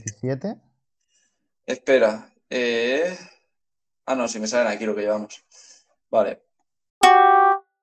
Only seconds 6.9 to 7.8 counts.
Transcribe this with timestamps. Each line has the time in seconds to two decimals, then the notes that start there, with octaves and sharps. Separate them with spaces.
7.03 F#4 G4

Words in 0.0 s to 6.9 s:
17. espera. eh, Ah, no, si me salen aquí lo que llevamos. Vale.